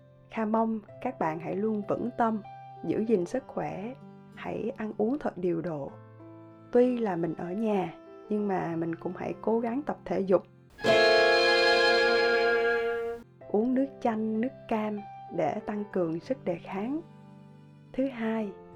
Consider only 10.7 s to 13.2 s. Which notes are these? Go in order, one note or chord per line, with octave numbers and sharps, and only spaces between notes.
A#3 F4 A4 C5 C#5 E5 G#5